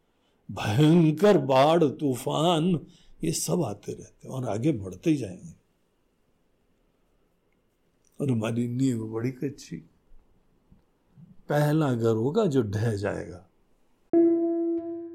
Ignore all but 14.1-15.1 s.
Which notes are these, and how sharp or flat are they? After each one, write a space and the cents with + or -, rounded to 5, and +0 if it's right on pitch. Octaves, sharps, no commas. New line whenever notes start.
E4 +35